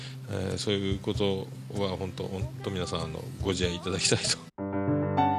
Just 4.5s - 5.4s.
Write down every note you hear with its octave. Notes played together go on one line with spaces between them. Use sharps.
G2
G2
D3
G2
C#4 F#5 A5